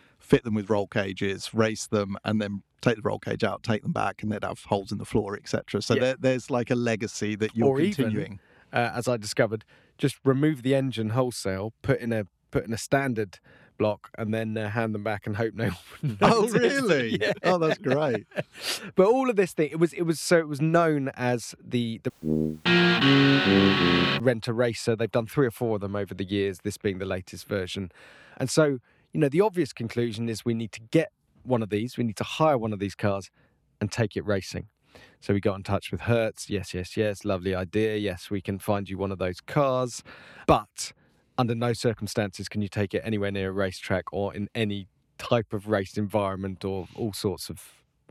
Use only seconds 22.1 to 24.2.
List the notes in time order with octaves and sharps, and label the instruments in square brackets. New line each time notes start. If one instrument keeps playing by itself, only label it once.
[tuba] D#2
[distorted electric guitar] A2 A#3 [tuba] F3
[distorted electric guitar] C#2 F#3 [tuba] C#3
[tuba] G2
F2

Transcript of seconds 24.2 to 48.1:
Renter Racer. They've done three or four of them over the years. This being the latest version, and so you know the obvious conclusion is we need to get one of these. We need to hire one of these cars and take it racing. So we got in touch with Hertz. Yes, yes, yes. Lovely idea. Yes, we can find you one of those cars. But under no circumstances can you take it anywhere near a racetrack or in any type of race environment or all sorts of